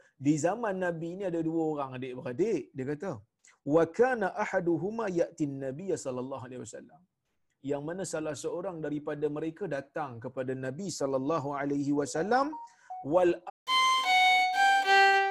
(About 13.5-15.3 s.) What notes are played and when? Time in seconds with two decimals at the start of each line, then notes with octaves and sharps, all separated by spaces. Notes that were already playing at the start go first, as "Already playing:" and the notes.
13.69 C6
14.06 F#5
14.55 G5
14.85 G4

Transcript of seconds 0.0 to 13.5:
di zaman Nabi ni ada dua orang adik-beradik. Dia kata, wa kana ahaduhuma ya'ti an-nabiy sallallahu alaihi wasallam. Yang mana salah seorang daripada mereka datang kepada Nabi sallallahu alaihi wasallam wal